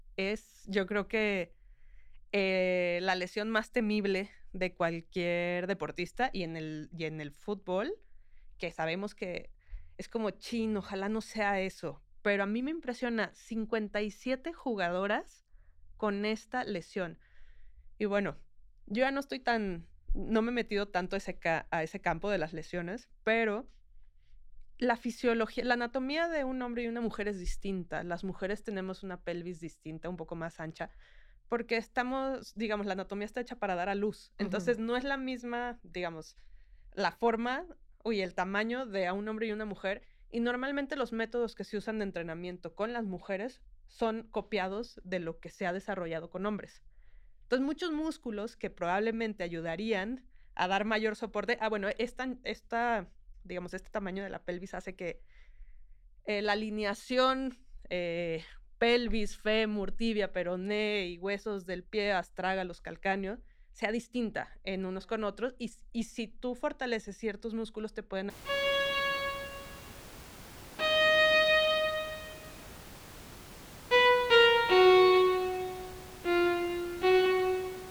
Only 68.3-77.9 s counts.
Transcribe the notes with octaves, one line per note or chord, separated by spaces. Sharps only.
C#5
D#5
B4
A#4
F#4
F4
F#4